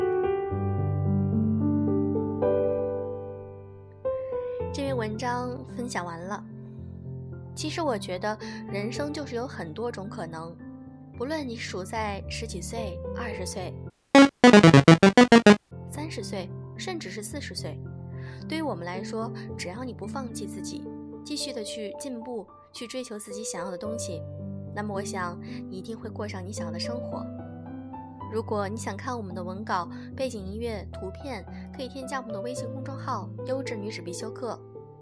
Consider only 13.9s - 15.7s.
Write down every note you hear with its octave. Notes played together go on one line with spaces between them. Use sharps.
C#4
B3
G#3
E3
C#3
E3
G3
B3
A#3
G#3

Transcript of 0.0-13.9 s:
这篇文章分享完了。其实我觉得人生就是有很多种可能，不论你处在十几岁、二十岁、